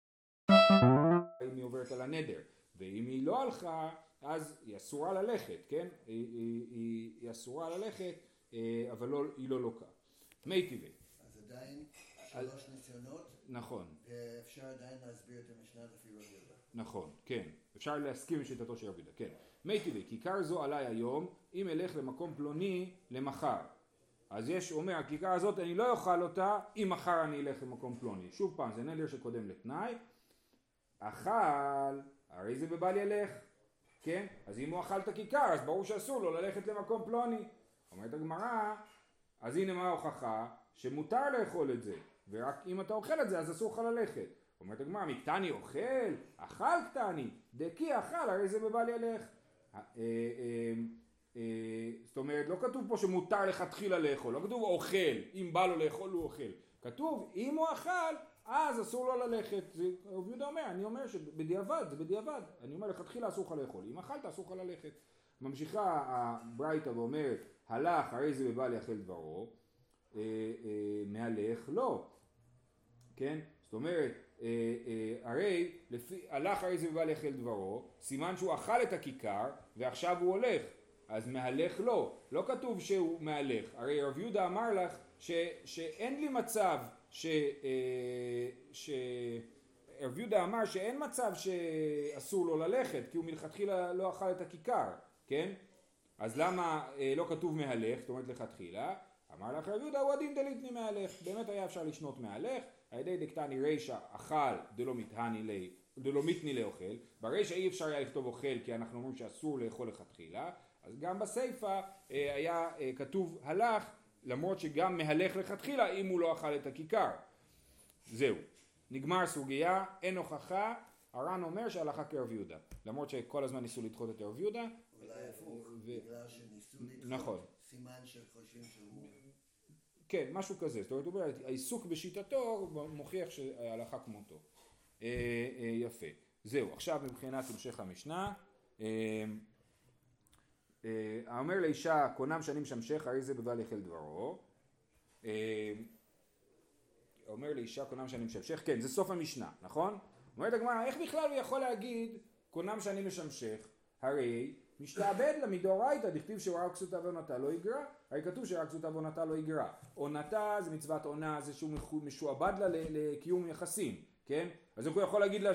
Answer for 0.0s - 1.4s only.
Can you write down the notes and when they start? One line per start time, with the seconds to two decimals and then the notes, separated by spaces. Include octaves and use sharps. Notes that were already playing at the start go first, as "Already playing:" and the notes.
0.49 G3 E5
0.70 G3
0.82 B2
0.89 C3
0.96 D3
1.04 E3
1.11 F3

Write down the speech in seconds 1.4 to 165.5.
אם היא עוברת על הנדר, ואם היא לא הלכה אז היא אסורה ללכת, כן? היא, היא, היא, היא אסורה ללכת, אה, אבל לא, היא לא לוקה. מי טבעי. אז עדיין שלוש ניסיונות, נכון, ואפשר עדיין להסביר את המשנה רבי יהודה. נכון, כן. אפשר להסכים עם שיטתו של רבי יהודה, כן. מי טבעי, כיכר זו עליי היום, אם אלך למקום פלוני למחר. אז יש, אומר, הכיכר הזאת אני לא אוכל אותה, אם מחר אני אלך למקום פלוני. שוב פעם, זה נדר שקודם לתנאי. אכל, הרי זה בבל ילך, כן? אז אם הוא אכל את הכיכר, אז ברור שאסור לו ללכת למקום פלוני. אומרת הגמרא, אז הנה מה ההוכחה? שמותר לאכול את זה, ורק אם אתה אוכל את זה אז אסור לך ללכת. אומרת הגמרא, מקטני אוכל? אכל קטני, דקי אכל, הרי זה בבל ילך. אה, אה, אה, זאת אומרת, לא כתוב פה שמותר לכתחילה לאכול, לא כתוב אוכל, אם בא לו לאכול הוא אוכל. כתוב, אם הוא אכל, אז אסור לו ללכת. רב יהודה אומר, אני אומר שבדיעבד, זה בדיעבד. אני אומר, לכתחילה אסור לך לאכול. אם אכלת, אסור לך ללכת. ממשיכה הברייתא ואומרת, הלך, הרי זה בבל יאכל דברו. מהלך, לא. כן? זאת אומרת, אה, אה, הרי לפי, הלך הרי זה בבל יאכל דברו, סימן שהוא אכל את הכיכר ועכשיו הוא הולך. אז מהלך לא, לא כתוב שהוא מהלך, הרי רב יהודה אמר לך ש, שאין לי מצב ש... אה, ש... רב יהודה אמר שאין מצב שאסור לו ללכת כי הוא מלכתחילה לא אכל את הכיכר, כן? אז למה אה, לא כתוב מהלך, זאת אומרת לכתחילה? אמר לך רב יהודה הוא הדין דליתני מהלך, באמת היה אפשר לשנות מהלך, על ידי דקתני רישא אכל דלא מתהני לי, דלא מתני לאוכל, ברישא אי אפשר היה לכתוב אוכל כי אנחנו אומרים שאסור לאכול לכתחילה, אז גם בסיפא אה, היה אה, כתוב הלך, למרות שגם מהלך לכתחילה אם הוא לא אכל את הכיכר. זהו. נגמר סוגיה, אין הוכחה, הר"ן אומר שהלכה כרב יהודה. למרות שכל הזמן ניסו לדחות את רב יהודה. אולי הפוך, בגלל שניסו לדחות, נכון. סימן שחושבים שהוא... כן, משהו כזה. זאת אומרת, הוא אומר, העיסוק בשיטתו מוכיח שההלכה כמותו. אה, אה, יפה. זהו, עכשיו מבחינת המשך המשנה. אה, האומר לאישה, קונם שנים שמשך, הרי זה בבל יחל דברו. אומר לאישה קונם שנים שמשך, כן, זה סוף המשנה, נכון? אומרת הגמרא, איך בכלל הוא יכול להגיד קונם שאני משמשך? הרי משתעבד לה מדאורייתא, דכתיב שראה כסותה ועונתה לא יגרע, הרי כתוב שראה כסותה ועונתה לא יגרע. עונתה זה מצוות עונה, זה שהוא משועבד לה לקיום יחסים, כן? אז הוא יכול להגיד לה